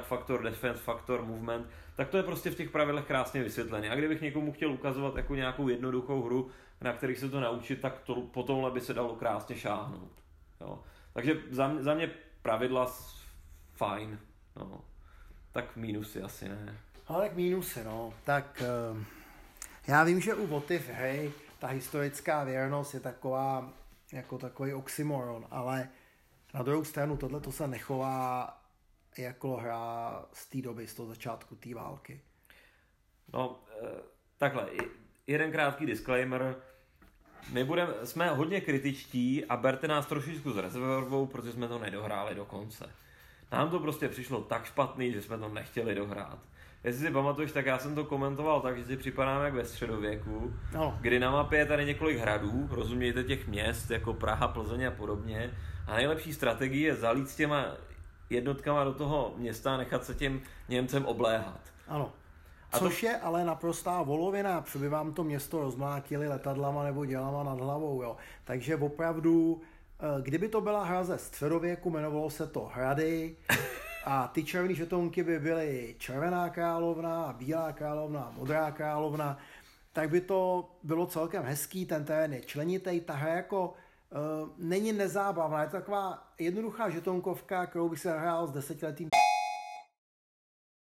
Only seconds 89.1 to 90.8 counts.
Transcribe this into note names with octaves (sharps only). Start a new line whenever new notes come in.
F5 F#5 G#5